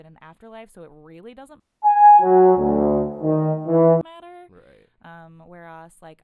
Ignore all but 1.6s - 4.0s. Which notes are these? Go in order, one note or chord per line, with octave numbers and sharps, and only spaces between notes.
G#5
F#3
D2
D#3
E3